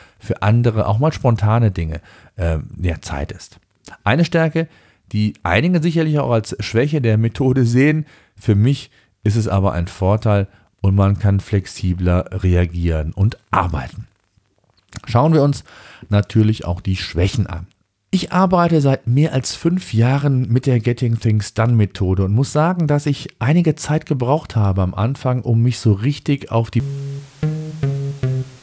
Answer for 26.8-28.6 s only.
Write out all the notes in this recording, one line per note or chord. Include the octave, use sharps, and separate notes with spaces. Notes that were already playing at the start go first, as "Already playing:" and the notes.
Already playing: C#3
D#3
C#3
C3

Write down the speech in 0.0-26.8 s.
für andere, auch mal spontane Dinge, äh, ja, Zeit ist. Eine Stärke, die einige sicherlich auch als Schwäche der Methode sehen, für mich ist es aber ein Vorteil und man kann flexibler reagieren und arbeiten. Schauen wir uns natürlich auch die Schwächen an. Ich arbeite seit mehr als fünf Jahren mit der Getting Things Done Methode und muss sagen, dass ich einige Zeit gebraucht habe am Anfang, um mich so richtig auf die